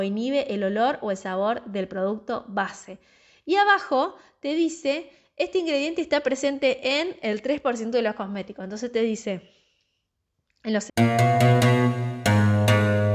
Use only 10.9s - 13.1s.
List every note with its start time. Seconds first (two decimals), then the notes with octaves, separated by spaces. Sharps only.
10.97 A#2
11.19 B2
11.40 B2
11.62 B2
12.26 G#2
12.68 G#2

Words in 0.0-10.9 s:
inhibe el olor o el sabor del producto base. Y abajo te dice, este ingrediente está presente en el 3% de los cosméticos. Entonces te dice, en los